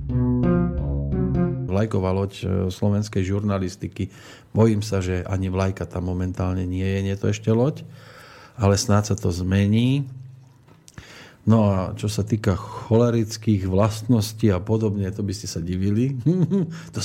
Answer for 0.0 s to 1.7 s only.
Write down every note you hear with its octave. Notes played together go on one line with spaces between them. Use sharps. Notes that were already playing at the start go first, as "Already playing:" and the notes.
Already playing: C#2
B2
C#2 F3
C#2
C3 F#3
F3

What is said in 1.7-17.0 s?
vlajková loď e, slovenskej žurnalistiky. Bojím sa, že ani vlajka tam momentálne nie je, nie je to ešte loď, ale snáď sa to zmení. No a čo sa týka cholerických vlastností a podobne, to by ste sa divili. to